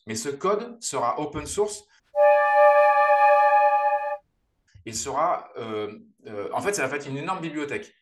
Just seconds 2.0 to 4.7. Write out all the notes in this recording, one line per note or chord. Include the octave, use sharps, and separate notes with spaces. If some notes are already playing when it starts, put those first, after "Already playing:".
D5 G#5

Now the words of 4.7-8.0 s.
Il sera, euh, euh, en fait, ça va être une énorme bibliothèque.